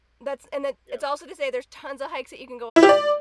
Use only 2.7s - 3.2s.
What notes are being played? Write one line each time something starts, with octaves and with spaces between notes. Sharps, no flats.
E4
G4
D5